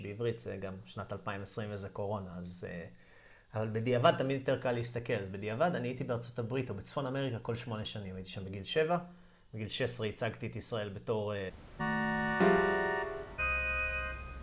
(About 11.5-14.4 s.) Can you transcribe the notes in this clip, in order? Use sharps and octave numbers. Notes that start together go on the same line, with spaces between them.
D#3 A3 F#4 D5 A#5
F3 G3 G4 G#4 E5
C2 C5 D#5 D#6 F#6 D#7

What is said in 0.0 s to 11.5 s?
בעברית, זה גם שנת 2020 וזה קורונה, אז... אה, אבל בדיעבד תמיד יותר קל להסתכל. אז בדיעבד אני הייתי בארצות הברית או בצפון אמריקה כל שמונה שנים. הייתי שם בגיל שבע, בגיל 16 הצגתי את ישראל בתור uh,